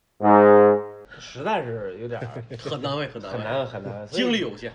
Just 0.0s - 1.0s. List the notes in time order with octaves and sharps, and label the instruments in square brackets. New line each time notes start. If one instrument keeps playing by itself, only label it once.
[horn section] G#2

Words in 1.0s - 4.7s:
实在是有点儿很难为，很难为，很难很难， 精力有限。